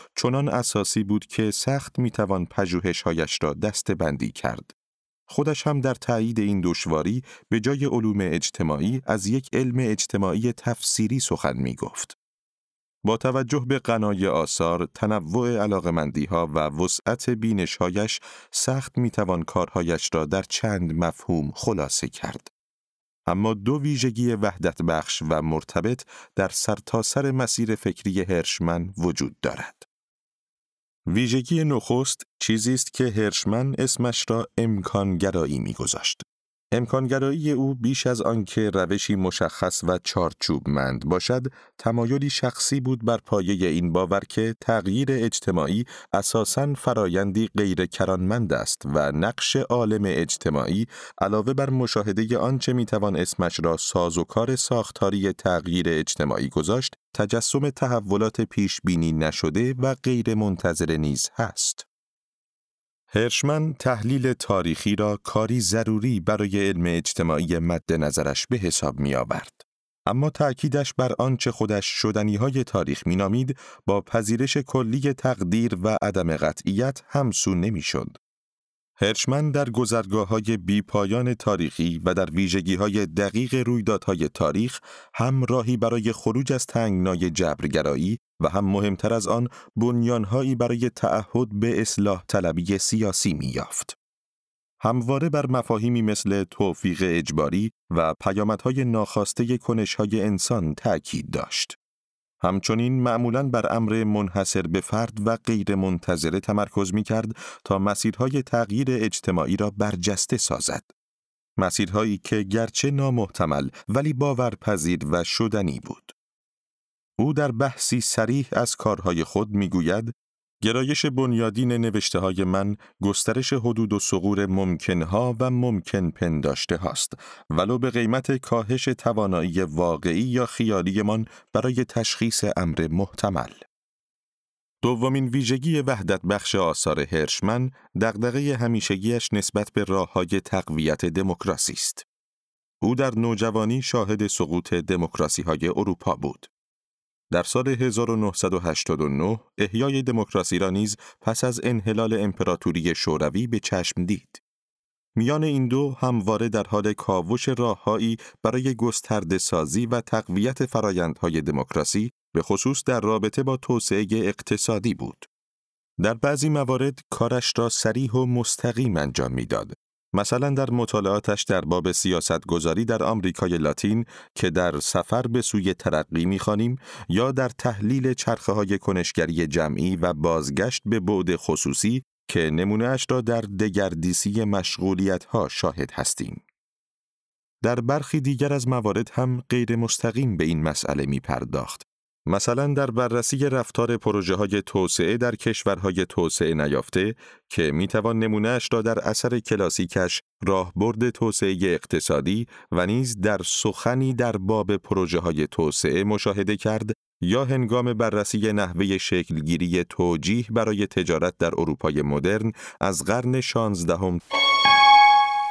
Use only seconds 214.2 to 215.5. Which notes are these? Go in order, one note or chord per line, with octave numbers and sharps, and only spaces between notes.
C#6
G#5